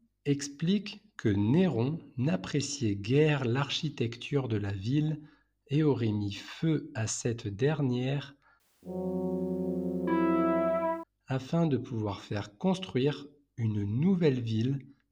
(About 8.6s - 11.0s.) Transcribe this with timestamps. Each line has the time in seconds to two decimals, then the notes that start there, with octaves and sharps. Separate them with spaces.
8.84 F2 F#3
10.07 E4